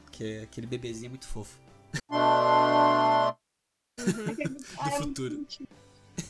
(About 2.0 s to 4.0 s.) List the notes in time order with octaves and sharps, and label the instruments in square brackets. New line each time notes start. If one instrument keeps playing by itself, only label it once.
[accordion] B2 A3 D4 C6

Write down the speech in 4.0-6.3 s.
É muito futuro.